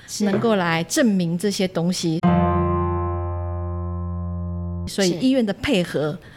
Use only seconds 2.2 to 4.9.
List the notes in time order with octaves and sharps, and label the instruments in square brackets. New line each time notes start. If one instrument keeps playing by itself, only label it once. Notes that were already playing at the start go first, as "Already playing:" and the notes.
[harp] F2 F3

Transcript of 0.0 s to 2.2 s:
能够来证明这些东西。